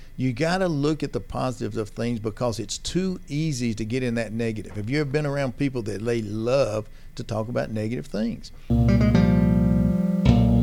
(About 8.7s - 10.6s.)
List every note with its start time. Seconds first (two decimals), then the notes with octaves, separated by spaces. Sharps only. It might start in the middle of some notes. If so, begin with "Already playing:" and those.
Already playing: C2 A#2
8.88 G3
9.01 G#3
9.15 F3 G3
10.25 B1 A#2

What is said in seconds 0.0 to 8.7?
you got to look at the positives of things because it's too easy to get in that negative. Have you ever been around people that they love to talk about negative things?